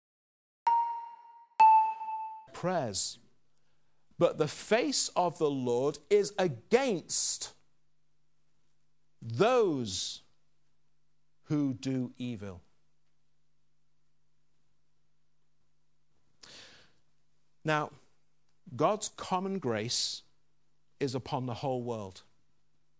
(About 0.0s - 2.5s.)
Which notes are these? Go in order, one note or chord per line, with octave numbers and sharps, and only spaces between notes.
A#5
A5